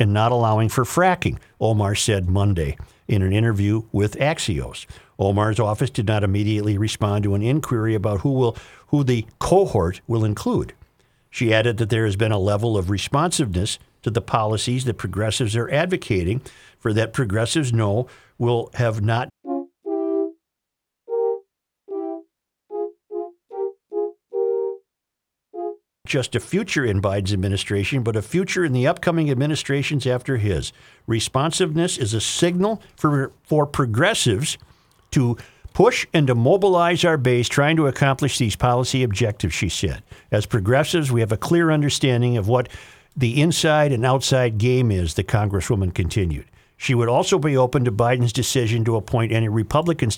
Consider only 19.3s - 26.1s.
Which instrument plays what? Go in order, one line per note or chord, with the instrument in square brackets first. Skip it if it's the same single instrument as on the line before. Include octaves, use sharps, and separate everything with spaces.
[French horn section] C#4 F4
E4 G4
G4 A#4
E4 G4
F4 G#4
F4 G#4
G4 A#4
F4 G#4
G4 A#4
F4 G#4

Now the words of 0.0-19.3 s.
and not allowing for fracking, Omar said Monday in an interview with Axios. Omar's office did not immediately respond to an inquiry about who will who the cohort will include. She added that there has been a level of responsiveness to the policies that progressives are advocating for that progressives know will have not